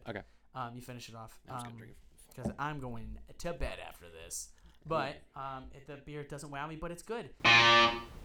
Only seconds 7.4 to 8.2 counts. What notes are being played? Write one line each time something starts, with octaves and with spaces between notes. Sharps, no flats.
A#2